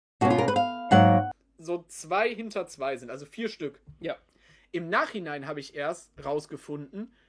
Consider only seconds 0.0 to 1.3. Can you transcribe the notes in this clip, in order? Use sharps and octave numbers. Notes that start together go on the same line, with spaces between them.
B2 A#3 C#4 F#4
F4
A#4
B4
F5
G#2 F#3 A#3 F#5